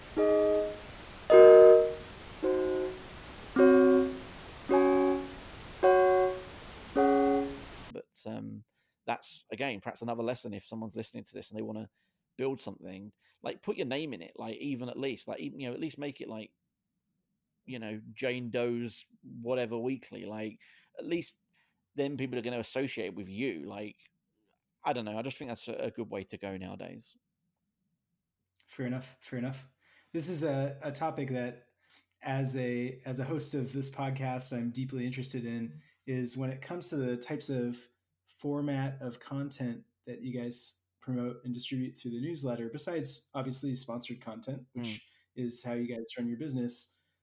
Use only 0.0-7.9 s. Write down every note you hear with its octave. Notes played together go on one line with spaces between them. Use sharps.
D#4 G#4 D#5
F#4 A#4 D#5
D#4 F#4 C5
C4 F#4 C#5
C#4 F#4 C#5 G#5
F#4 C#5 F#5
C#4 G#4 C#5 F#5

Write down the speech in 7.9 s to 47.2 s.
But um, that's again perhaps another lesson if someone's listening to this and they want to build something, like put your name in it. Like even at least, like even you know, at least make it like you know Jane Doe's whatever weekly. Like at least then people are going to associate with you. Like I don't know. I just think that's a good way to go nowadays. Fair enough. Fair enough. This is a, a topic that as a as a host of this podcast I'm deeply interested in is when it comes to the types of format of content that you guys promote and distribute through the newsletter besides obviously sponsored content which mm. is how you guys run your business